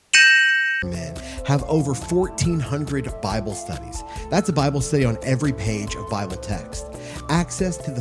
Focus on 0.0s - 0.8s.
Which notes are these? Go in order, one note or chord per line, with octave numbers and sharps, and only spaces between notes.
G6 A#6 C#7 D#7 E7 F#7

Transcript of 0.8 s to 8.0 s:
men have over 1,400 Bible studies. That's a Bible study on every page of Bible text. Access to the